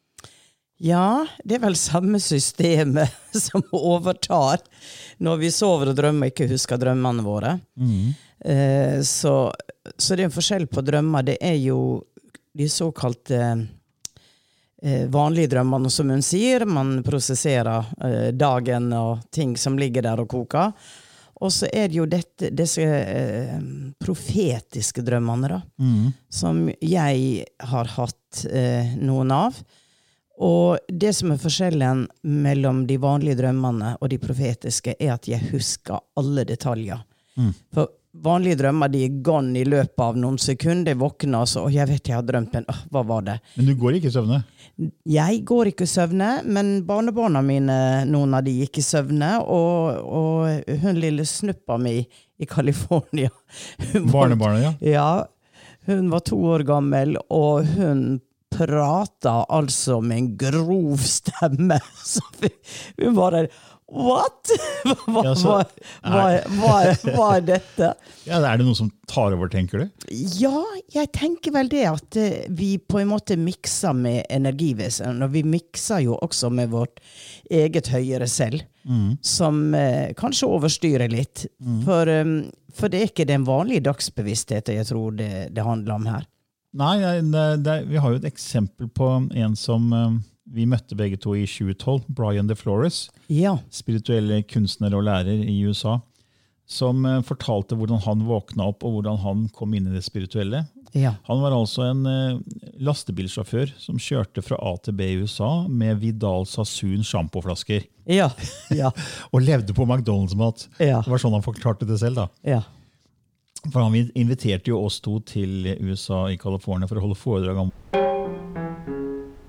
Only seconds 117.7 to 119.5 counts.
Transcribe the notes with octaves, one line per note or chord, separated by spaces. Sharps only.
G3 G4 C#5 G5
F3
E3
C#3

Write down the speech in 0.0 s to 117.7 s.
ja, det er vel samme systemet som overtar når vi sover og drømmer og ikke husker drømmene våre. Eh, så, så det er en forskjell på drømmer. Det er jo de såkalte eh, vanlige drømmene, som hun sier. Man prosesserer eh, dagen og ting som ligger der og koker. Og så er det jo dette, disse eh, profetiske drømmene, da. Som jeg har hatt eh, noen av. Og det som er forskjellen mellom de vanlige drømmene og de profetiske, er at jeg husker alle detaljer. For vanlige drømmer de er gone i løpet av noen sekunder. Jeg våkner og så, og jeg vet jeg har drømt, men åh, hva var det? Men du går ikke i søvne? Jeg går ikke i søvne, men barnebarna mine, noen av de gikk i søvne. Og, og hun lille snuppa mi i California Barnebarna, Barnebarnet, ja. Ja. Hun var to år gammel, og hun prata altså med en grov stemme. Så vi- hun bare What?! Hva, Ja, så er dette? ja. Er det noe som tar over, tenker du? Ja, jeg tenker vel det at eh, vi på en måte mikser med energivesen. Og vi mikser jo også med vårt eget høyere selv, som eh, kanskje overstyrer litt. For, um, for det er ikke den vanlige dagsbevisstheten jeg tror det, det handler om her. Nei, det, det, vi har jo et eksempel på en som eh, vi møtte begge to i 2012, Brian DeFlores, Ja. spirituelle kunstner og lærer i USA, som eh, fortalte hvordan han våkna opp og hvordan han kom inn i det spirituelle. ja. Han var altså en eh, lastebilsjåfør som kjørte fra A til B i USA med Vidal Sassoon sjampoflasker. Ja. Ja. Og levde på McDonald's-mat. Ja. Det var sånn han forklarte det selv. da. Ja. For Han inviterte jo oss to til USA i California for å holde foredrag om